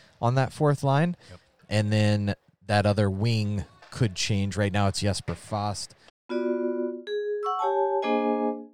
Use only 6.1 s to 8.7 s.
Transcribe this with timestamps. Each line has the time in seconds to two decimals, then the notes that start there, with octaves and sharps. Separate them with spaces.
6.29 B3 F4 F#4 D5
7.07 G#4
7.43 F#5 C#6 E6
7.59 G4 C#5 G#5 A5
8.02 A#3 D4 G#4 C5 D#5 G#5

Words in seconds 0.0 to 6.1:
on that fourth line, and then that other wing could change. Right now, it's Jesper Fast.